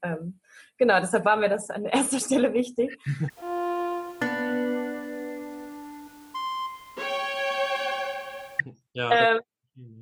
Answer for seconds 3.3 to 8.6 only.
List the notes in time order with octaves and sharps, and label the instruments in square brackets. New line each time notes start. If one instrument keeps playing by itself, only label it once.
[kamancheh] F4
[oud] B3 [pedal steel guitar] D4
[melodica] C6
[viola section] C#5 G5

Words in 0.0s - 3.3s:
Ähm, genau, deshalb war mir das an erster Stelle wichtig.